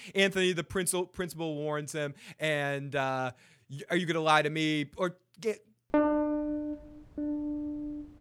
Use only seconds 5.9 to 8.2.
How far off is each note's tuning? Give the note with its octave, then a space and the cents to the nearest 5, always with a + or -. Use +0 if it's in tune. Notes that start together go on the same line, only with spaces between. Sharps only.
D4 +30
D4 +15